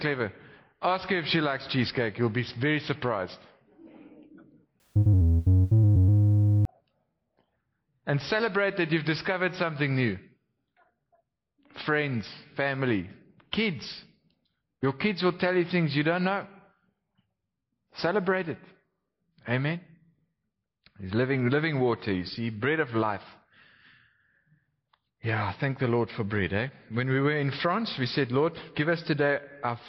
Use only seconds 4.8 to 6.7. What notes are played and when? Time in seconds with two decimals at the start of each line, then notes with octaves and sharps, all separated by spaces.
4.95 G#2
5.06 G#2
5.13 F#2
5.21 E2
5.46 F#2
5.71 A2
5.83 G#2
5.96 F#2
6.08 G#2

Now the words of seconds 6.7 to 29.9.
And celebrate that you've discovered something new. Friends, family, kids. Your kids will tell you things you don't know. Celebrate it. Amen. He's living, living water, you see, bread of life. Yeah, thank the Lord for bread, eh? When we were in France, we said, Lord, give us today our